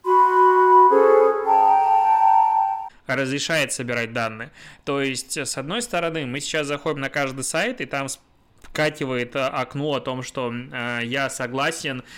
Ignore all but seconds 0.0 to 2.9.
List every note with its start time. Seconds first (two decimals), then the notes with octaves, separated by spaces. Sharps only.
0.04 F#4 B5 C6
0.90 C#4 G#4 A4 C5
1.46 G5 A5 A#5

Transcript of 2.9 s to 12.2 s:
разрешает собирать данные. То есть, с одной стороны, мы сейчас заходим на каждый сайт, и там вкативает э, окно о том, что э, я согласен